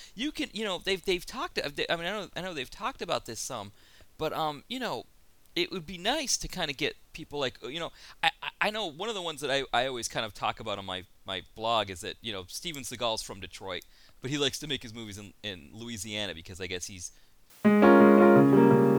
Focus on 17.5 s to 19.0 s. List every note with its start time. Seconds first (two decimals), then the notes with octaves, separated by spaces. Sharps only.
17.65 G#3
17.82 C#4 F4 A#4
18.00 G#3
18.18 C#4 F4 A#4
18.36 C#3
18.53 G3 A#3
18.71 C#3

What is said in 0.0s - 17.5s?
you can. You know, they've they've talked. I mean, I know I know they've talked about this some, but um, you know, it would be nice to kind of get people like you know I, I- know one of the ones that I, I always kind of talk about on my, my blog is that you know Steven Seagal's from Detroit but he likes to make his movies in, in Louisiana because I guess he's